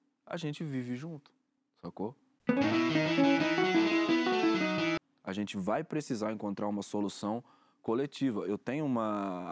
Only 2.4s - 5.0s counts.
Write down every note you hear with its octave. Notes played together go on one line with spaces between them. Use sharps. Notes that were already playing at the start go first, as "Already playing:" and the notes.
B3
C#4
A2 D#4
B2 E4
D#3
D#4
E3
C#4
E3
E3 D#4
F#4
F#3
A3 E4
G#3
E4
B3 E4
F#4
A3
E4
F#3
D#4
E3